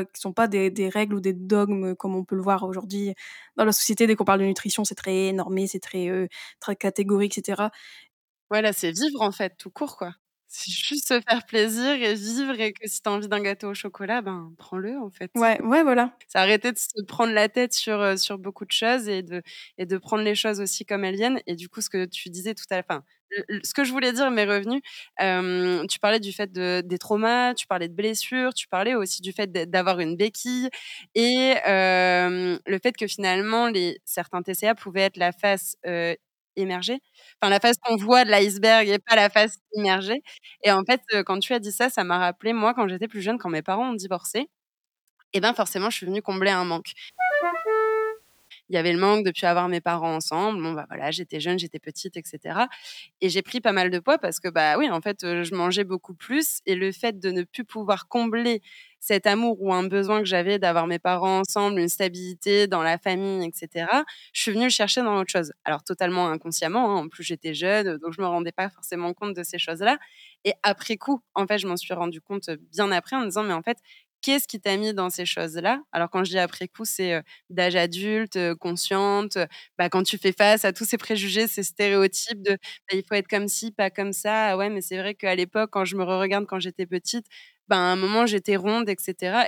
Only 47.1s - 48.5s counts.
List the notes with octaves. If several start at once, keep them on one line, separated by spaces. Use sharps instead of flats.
F#5
D5
F4
E5
A4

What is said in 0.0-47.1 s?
qui sont pas des, des règles ou des dogmes comme on peut le voir aujourd'hui dans la société. Dès qu'on parle de nutrition c'est très normé c'est très euh, très catégorique etc voilà c'est vivre en fait tout court quoi c'est juste se faire plaisir et vivre et que si tu as envie d'un gâteau au chocolat, ben prends-le en fait. Ouais, ouais, voilà. C'est arrêter de se prendre la tête sur, euh, sur beaucoup de choses et de, et de prendre les choses aussi comme elles viennent. Et du coup, ce que tu disais tout à l'heure, ce que je voulais dire m'est revenu. tu parlais du fait de, des traumas, tu parlais de blessures, tu parlais aussi du fait d'avoir une béquille et le fait que finalement les certains TCA pouvaient être la face émergée, enfin la face qu'on voit de l'iceberg et pas la face immergée. Et en fait, quand tu as dit ça, ça m'a rappelé moi quand j'étais plus jeune, quand mes parents ont divorcé et ben forcément, je suis venue combler un manque.